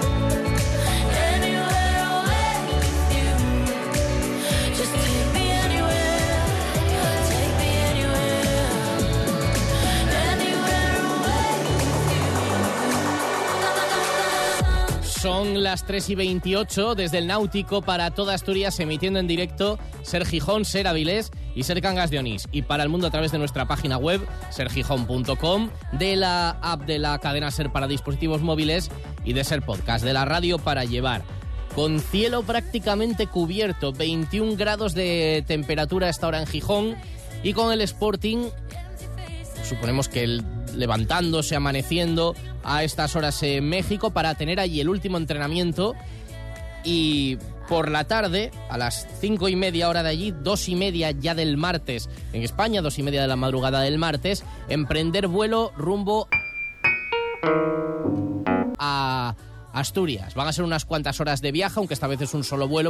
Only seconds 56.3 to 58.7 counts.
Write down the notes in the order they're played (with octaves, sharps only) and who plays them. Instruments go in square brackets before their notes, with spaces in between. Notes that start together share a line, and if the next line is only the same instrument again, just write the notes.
[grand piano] D7
[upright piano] F#6 A#6 [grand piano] C#7 D#7
[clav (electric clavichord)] A#4
D#3 E3
[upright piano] G1 G#2 D3
[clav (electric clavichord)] F#2 [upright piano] A#3 B3 C#4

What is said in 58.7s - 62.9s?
a Asturias. Van a ser unas cuantas horas de viaje, aunque esta vez es un solo vuelo,